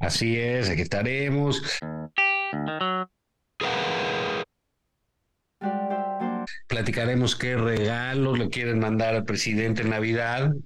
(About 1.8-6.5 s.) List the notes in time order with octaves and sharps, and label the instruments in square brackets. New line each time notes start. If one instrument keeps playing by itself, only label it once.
[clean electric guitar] D#2
G4
D2
D#3
F#3
[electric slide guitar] G#4 A#4 B4 F5 F#5
[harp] G3 G#3 F#4 G4 C5 D5
G4 C5 E5 G5
F#3 A#3 D4 C5 D6 G6